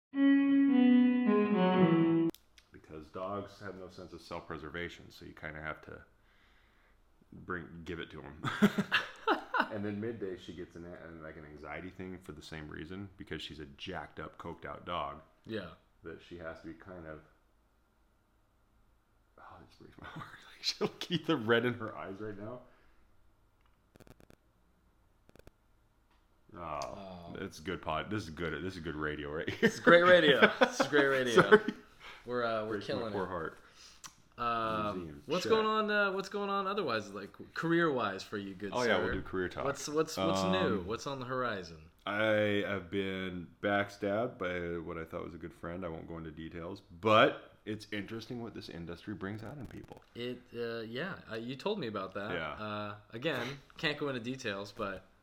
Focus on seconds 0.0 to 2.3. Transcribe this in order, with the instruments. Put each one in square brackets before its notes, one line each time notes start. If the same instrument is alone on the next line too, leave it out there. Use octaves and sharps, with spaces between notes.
[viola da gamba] C#4
B3
G#3
F#3
E3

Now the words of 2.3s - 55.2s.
because dogs have no sense of self-preservation, so you kind of have to bring give it to them. and then midday she gets an an- like an anxiety thing for the same reason because she's a jacked up, coked out dog Yeah. that she has to be kind of. My heart. Like she'll keep the red in her eyes right now. Oh, Oh. it's good pod. This is good. This is good radio right here. It's great radio. This is great radio. We're uh, we're Breaks my killing poor it. heart. Um, what's going on? Uh, what's going on otherwise, like career wise for you, good Oh sir? yeah, we'll do career talk. What's what's what's Um, new? What's on the horizon? I have been backstabbed by what I thought was a good friend. I won't go into details, but it's interesting what this industry brings out in people. It uh, yeah, uh, you told me about that. Yeah. Uh, again, can't go into details, but